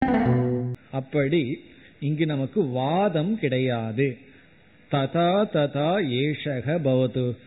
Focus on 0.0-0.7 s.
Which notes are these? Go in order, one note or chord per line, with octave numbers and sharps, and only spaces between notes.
C4
B3
A3
A#3
B2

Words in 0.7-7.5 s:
அப்படி இங்கு நமக்கு வாதம் கிடையாது. ததா ததா ஏஷக பவது